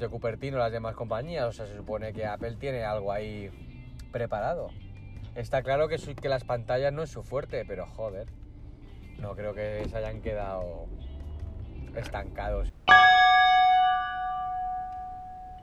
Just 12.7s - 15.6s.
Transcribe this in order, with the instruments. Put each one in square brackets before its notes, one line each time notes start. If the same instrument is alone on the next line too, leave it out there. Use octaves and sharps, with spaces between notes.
[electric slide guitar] F#5 [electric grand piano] D6 G#6